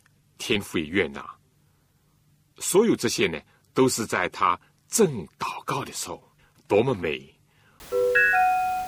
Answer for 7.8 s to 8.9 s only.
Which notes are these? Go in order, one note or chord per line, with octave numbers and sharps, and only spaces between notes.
G4 B4
F6 F#6 G#6 A#6 E7
F#5 F6 D#7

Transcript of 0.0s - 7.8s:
天父也悦纳。所有这些呢，都是在他。正祷告的时候，多么美，